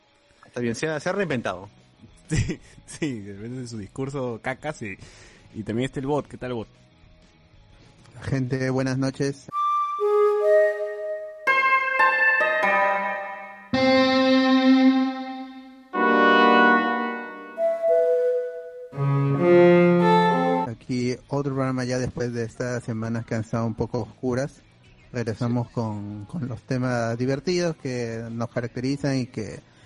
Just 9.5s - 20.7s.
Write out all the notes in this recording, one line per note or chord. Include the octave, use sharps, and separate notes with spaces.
D6
G#4
D#5
C5
A5
D#5
G3
C4
G3 A#3 D4 D#4 F#4 B4
E5
B4
C#3
F3
A4
C4